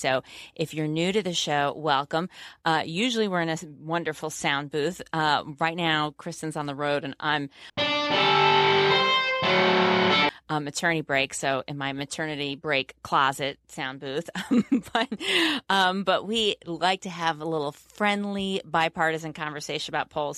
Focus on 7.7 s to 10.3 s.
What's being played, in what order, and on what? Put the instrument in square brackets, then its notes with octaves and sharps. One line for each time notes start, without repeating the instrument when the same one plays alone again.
[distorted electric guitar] D4
G3 A4
C5
F#3 A3
D4 A4